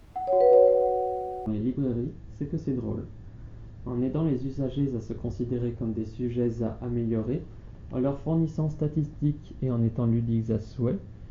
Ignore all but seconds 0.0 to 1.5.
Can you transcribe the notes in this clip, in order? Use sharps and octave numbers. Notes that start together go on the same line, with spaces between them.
F#5
C#5
F#4
B4
F#4 C#5
F#5